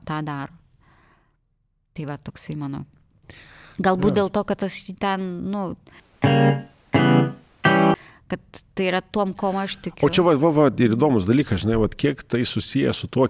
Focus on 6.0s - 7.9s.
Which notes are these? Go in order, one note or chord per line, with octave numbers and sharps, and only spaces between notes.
C#3 G3 A#3
C#3 E3 G3 B3
E3 G3 C#4 G4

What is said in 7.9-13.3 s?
kad tai yra tuom, ko aš tikiu. O čia, va, va, va ir įdomus dalykas, žinai, va, kiek tai susiję su tuo,